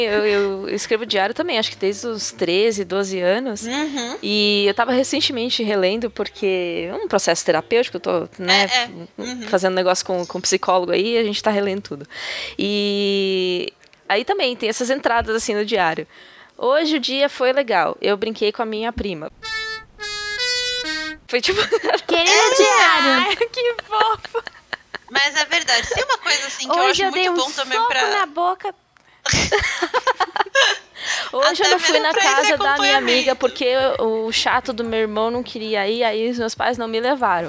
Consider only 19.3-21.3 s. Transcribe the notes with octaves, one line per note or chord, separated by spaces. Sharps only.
A4
G#4
B4
D#4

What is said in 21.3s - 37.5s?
Foi tipo. Querido diário. Ai, que fofo. Mas é verdade. Tem uma coisa assim que eu Hoje acho eu, dei muito um bom também soco pra. na boca. Hoje Até eu não fui na casa da minha amiga porque o chato do meu irmão não queria ir, aí os meus pais não me levaram.